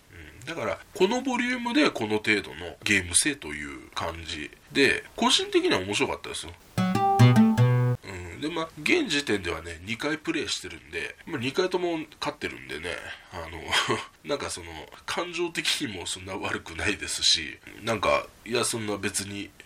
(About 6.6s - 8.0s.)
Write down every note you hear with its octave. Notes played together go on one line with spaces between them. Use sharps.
F#3
G4
B2
A3
B2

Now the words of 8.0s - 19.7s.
うん。で、まあ、現時点ではね、2回プレイしてるんで、まあ、2回とも勝ってるんでね、あのなんかその、感情的にもそんな悪くないですし、なんか、いや、そんな別に